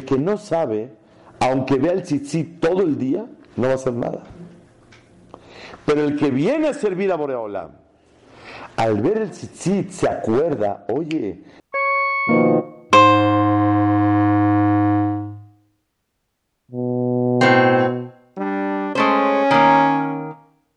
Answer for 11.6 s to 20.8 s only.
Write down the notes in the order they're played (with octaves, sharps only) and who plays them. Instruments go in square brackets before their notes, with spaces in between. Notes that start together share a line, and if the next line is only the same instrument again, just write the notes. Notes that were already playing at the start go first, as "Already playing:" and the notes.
[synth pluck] C#5 [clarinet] C#6
[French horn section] B2 D#3 F3 [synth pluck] A#3
[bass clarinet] G#2 [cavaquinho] C5
[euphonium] B2
[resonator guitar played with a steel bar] A2 C4
[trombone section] G3 D4
[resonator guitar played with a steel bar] G#3 A3 C5 [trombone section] C#4
[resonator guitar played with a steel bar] D#3 A#3